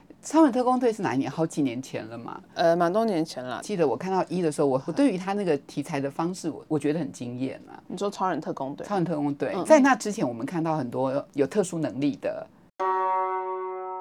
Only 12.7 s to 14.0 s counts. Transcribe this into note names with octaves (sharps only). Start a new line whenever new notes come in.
F#3